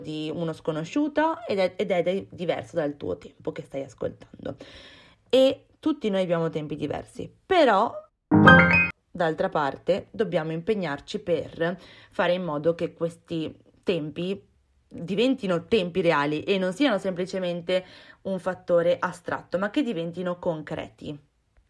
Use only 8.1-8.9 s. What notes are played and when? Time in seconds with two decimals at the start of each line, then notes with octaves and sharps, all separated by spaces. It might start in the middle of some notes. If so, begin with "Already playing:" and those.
8.31 G#2 D#3
8.44 F2 C5 D#6 G6
8.58 F6 G6 C7 C#7
8.71 C#7 D#7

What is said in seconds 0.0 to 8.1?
di uno sconosciuto ed è, ed è diverso dal tuo tempo che stai ascoltando. E tutti noi abbiamo tempi diversi, però